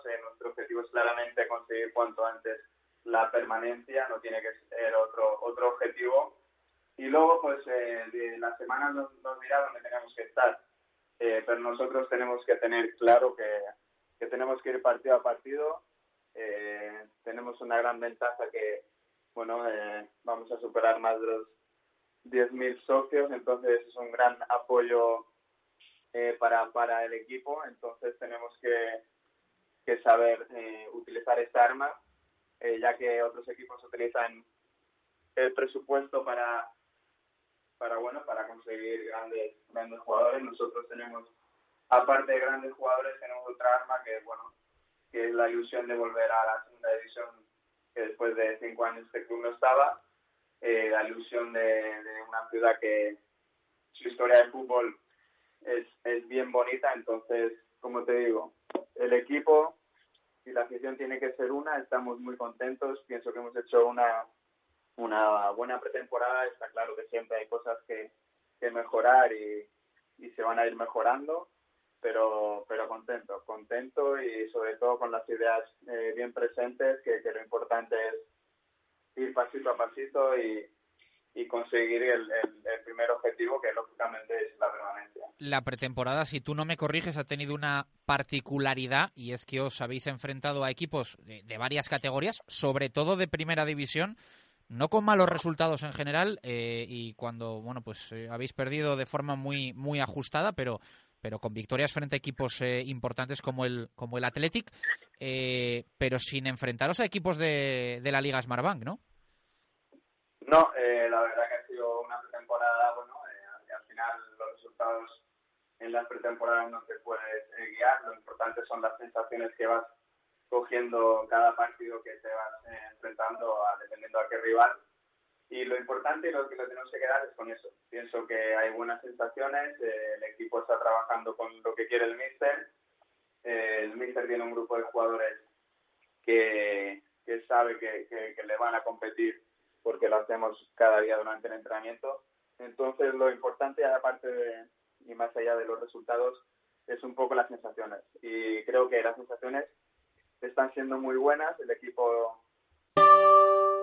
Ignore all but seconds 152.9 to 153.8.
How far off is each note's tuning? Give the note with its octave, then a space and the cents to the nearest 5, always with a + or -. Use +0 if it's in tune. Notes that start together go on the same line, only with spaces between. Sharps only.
G4 +0 D5 +0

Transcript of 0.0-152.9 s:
Eh, nuestro objetivo es claramente conseguir cuanto antes la permanencia, no tiene que ser otro, otro objetivo. Y luego, pues, eh, la semana nos, dirá dónde tenemos que estar. Eh, pero nosotros tenemos que tener claro que, que tenemos que ir partido a partido eh, tenemos una gran ventaja que, bueno, eh, vamos a superar más de los 10.000 socios, entonces es un gran apoyo eh, para, para el equipo, entonces tenemos que, que saber eh, utilizar esta arma, ya que otros equipos utilizan el presupuesto para para bueno para conseguir grandes grandes jugadores. Nosotros tenemos aparte de grandes jugadores tenemos otra arma que bueno que es la ilusión de volver a la segunda división, que después de cinco años este club no estaba, eh, la ilusión de, una ciudad que su historia de fútbol es, es bien bonita, entonces, como te digo, el equipo y la afición tiene que ser una, estamos muy contentos, pienso que hemos hecho una, una buena pretemporada, está claro que siempre hay cosas que, que mejorar y, y se van a ir mejorando, pero, pero contento, contento y sobre todo con las ideas eh, bien presentes, que, lo importante es ir pasito a pasito y, conseguir el, primer objetivo, que lógicamente es la permanencia. La pretemporada, si tú no me corriges, ha tenido una particularidad y es que os habéis enfrentado a equipos de, varias categorías, sobre todo de primera división, no con malos resultados en general eh, y cuando bueno pues eh, habéis perdido de forma muy muy ajustada pero pero con victorias frente a equipos eh, importantes como el, como el Athletic, eh, pero sin enfrentaros a equipos de, de la Liga Smartbank, ¿no? No, eh, la verdad que ha sido una pretemporada, bueno, al final los resultados en las pretemporadas no te puedes guiar, lo importante son las sensaciones que vas cogiendo cada partido que te vas enfrentando, a, dependiendo a qué rival y lo importante y lo que lo tenemos que quedar es con eso. Pienso que hay buenas sensaciones, eh, el equipo está trabajando con lo que quiere el míster, eh, el míster tiene un grupo de jugadores que, que sabe que, que, le van a competir porque lo hacemos cada día durante el entrenamiento. Entonces lo importante, aparte de, y más allá de los resultados, es un poco las sensaciones. Y creo que las sensaciones están siendo muy buenas, el equipo